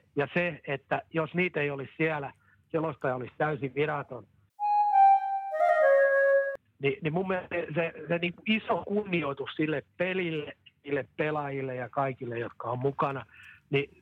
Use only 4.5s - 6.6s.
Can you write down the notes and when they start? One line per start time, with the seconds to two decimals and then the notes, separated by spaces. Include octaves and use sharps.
4.60 G#5
4.91 G5
5.52 D#5
5.60 F5
5.69 D#5
5.82 C#5
6.11 C#5